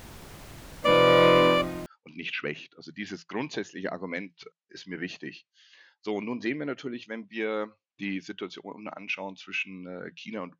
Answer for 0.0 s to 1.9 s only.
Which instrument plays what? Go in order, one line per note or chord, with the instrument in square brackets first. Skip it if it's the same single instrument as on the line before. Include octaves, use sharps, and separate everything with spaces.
[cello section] C3 F3 D#4 [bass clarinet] B4 [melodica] D5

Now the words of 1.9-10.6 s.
und nicht schwächt. Also dieses grundsätzliche Argument ist mir wichtig. So, und nun sehen wir natürlich, wenn wir die Situation anschauen zwischen äh, China und